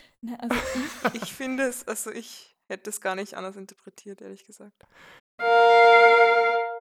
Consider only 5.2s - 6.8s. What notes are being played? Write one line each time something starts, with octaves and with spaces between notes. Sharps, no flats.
A#4 F5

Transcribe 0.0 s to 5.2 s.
Na, also ich, Ich finde es, also ich hätte es gar nicht anders interpretiert, ehrlich gesagt.